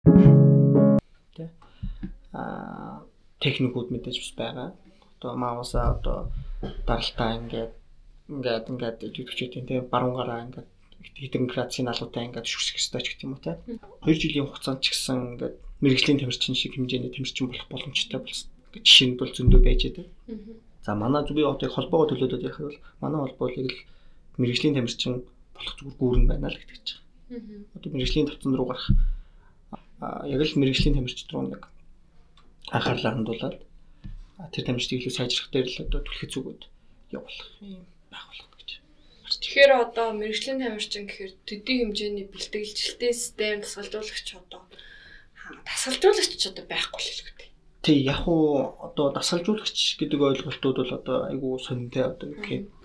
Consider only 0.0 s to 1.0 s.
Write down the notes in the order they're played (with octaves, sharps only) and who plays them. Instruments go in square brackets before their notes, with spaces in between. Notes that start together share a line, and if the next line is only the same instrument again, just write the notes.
[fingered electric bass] E3 [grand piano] G#3 C#4 G#4 C#5
[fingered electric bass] F#3
C#3 E3
[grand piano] G#3 C#4 G#4 C#5